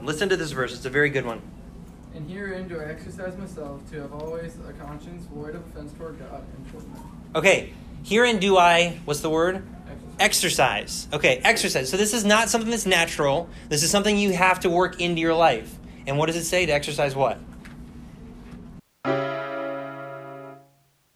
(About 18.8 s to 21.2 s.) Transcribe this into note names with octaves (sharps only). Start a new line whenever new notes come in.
C#3 C#4 E4 G4